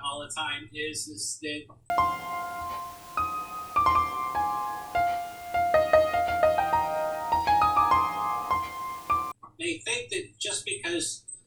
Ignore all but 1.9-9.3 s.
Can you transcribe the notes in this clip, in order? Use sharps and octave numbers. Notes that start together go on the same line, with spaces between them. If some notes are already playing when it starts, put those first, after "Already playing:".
Already playing: F5
C6
D#6
D6
C6
D6
G#5
F5
F5
D#5
D#5
F5
F5
D#5
G5
A#5
A#5
G#5
D#6
D6
C6
C6
D6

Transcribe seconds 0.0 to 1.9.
all the time is is that